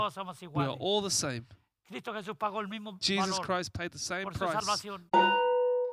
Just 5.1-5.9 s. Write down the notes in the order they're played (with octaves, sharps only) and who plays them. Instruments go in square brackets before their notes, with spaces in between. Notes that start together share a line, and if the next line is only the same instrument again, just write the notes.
[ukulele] B4 A#5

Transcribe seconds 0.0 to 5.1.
Todos somos We are all the same. Cristo Jesús pagó el mismo Jesus valor Christ paid the same por su price salvación.